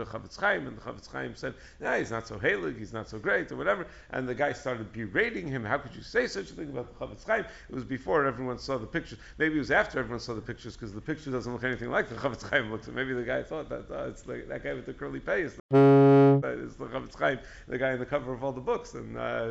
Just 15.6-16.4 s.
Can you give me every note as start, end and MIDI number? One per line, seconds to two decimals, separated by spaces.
15.73 16.36 49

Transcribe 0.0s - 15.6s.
of Chafetz Chaim, and the Chafetz Chaim said, nah, he's not so Helig, he's not so great, or whatever. And the guy started berating him, how could you say such a thing about the Chafetz Chaim? It was before everyone saw the pictures. Maybe it was after everyone saw the pictures, because the picture doesn't look anything like the Chafetz Chaim looks. Maybe the guy thought that uh, it's like that guy with the curly pay is,